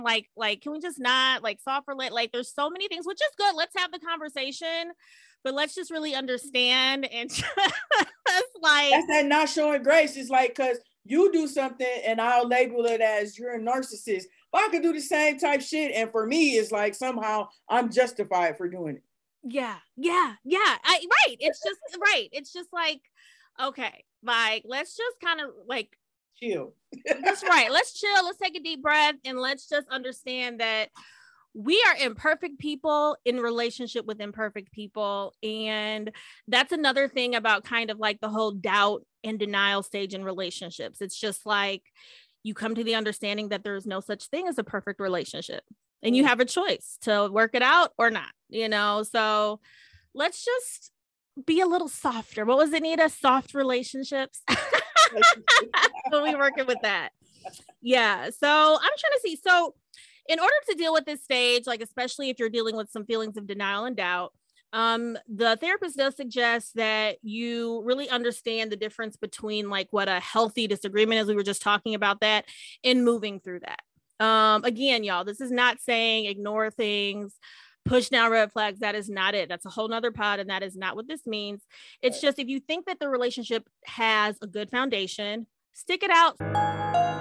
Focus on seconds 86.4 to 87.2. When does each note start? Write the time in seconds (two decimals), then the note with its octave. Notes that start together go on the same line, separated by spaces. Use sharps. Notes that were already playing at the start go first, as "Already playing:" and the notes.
Already playing: G#1 G#2 E3
86.55 G#5
86.94 F5